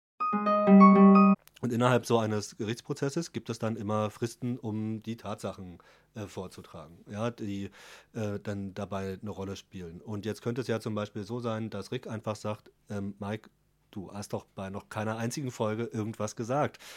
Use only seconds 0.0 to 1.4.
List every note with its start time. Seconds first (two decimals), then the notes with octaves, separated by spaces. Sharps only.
0.20 D#6
0.33 G#3
0.46 D#5
0.67 G3
0.80 C#6
0.95 G3
1.15 D#6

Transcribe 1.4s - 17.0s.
und innerhalb so eines Gerichtsprozesses gibt es dann immer Fristen, um die Tatsachen äh, vorzutragen, ja, die äh, dann dabei eine Rolle spielen. Und jetzt könnte es ja zum Beispiel so sein, dass Rick einfach sagt, ähm, Mike, du hast doch bei noch keiner einzigen Folge irgendwas gesagt.